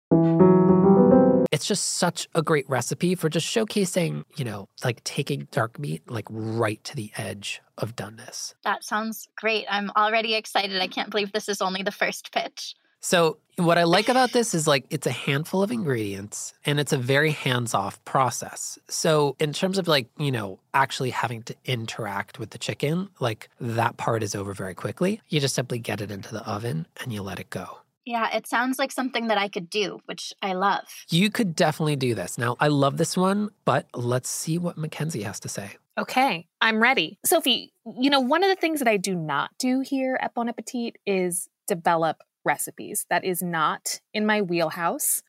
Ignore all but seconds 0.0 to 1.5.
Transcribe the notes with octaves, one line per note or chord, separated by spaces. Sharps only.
E3
F#3
F#3
G3
B3
C4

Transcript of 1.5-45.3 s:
It's just such a great recipe for just showcasing, you know, like taking dark meat like right to the edge of doneness. That sounds great. I'm already excited. I can't believe this is only the first pitch. So, what I like about this is like it's a handful of ingredients and it's a very hands off process. So, in terms of like, you know, actually having to interact with the chicken, like that part is over very quickly. You just simply get it into the oven and you let it go. Yeah, it sounds like something that I could do, which I love. You could definitely do this. Now, I love this one, but let's see what Mackenzie has to say. Okay, I'm ready. Sophie, you know, one of the things that I do not do here at Bon Appetit is develop recipes. That is not in my wheelhouse.